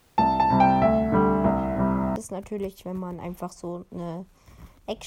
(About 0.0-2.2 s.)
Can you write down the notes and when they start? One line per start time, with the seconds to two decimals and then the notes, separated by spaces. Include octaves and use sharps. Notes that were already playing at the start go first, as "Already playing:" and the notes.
0.18 C2 A5
0.40 A5
0.50 C3 G3
0.60 G5
0.81 D2 E5
1.12 D3 G3
1.44 C2
1.76 C3 G3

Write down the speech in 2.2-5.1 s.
es natürlich, wenn man einfach so eine Ex